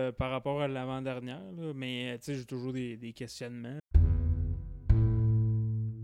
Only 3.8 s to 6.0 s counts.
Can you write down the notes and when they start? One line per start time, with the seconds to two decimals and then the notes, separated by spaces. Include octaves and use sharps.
3.94 F#1 E2
4.89 A2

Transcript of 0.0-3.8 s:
par rapport à l'avant-dernière, mais tu sais, j'ai toujours des, des questionnements.